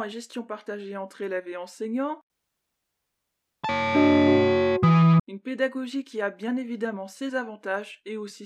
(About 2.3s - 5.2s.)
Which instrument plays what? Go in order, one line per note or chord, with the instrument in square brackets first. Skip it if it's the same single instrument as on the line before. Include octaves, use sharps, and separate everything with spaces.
[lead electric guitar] C#5 A5
[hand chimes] D4 F#4 D#5
F#4
[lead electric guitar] E3 [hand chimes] D#6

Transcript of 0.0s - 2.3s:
et gestion partagée entre élèves et enseignants,